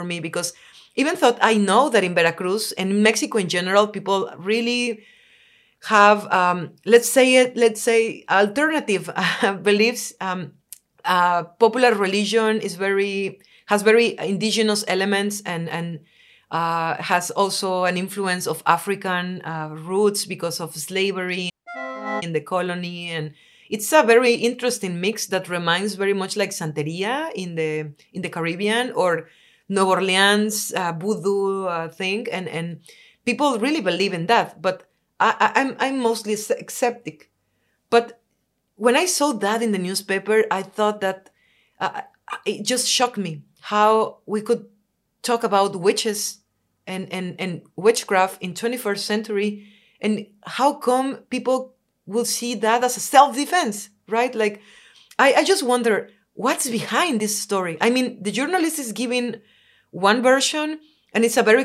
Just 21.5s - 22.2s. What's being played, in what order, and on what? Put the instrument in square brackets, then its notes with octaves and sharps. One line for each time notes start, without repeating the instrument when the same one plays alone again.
[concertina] F5
C4 E5
G#3
E5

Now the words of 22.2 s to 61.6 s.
in the colony. And it's a very interesting mix that reminds very much like Santeria in the in the Caribbean or New Orleans uh, voodoo uh, thing. And and people really believe in that but I, I'm I'm mostly skeptic, but when I saw that in the newspaper, I thought that uh, it just shocked me how we could talk about witches and and and witchcraft in 21st century, and how come people will see that as a self defense, right? Like, I I just wonder what's behind this story. I mean, the journalist is giving one version and it's a very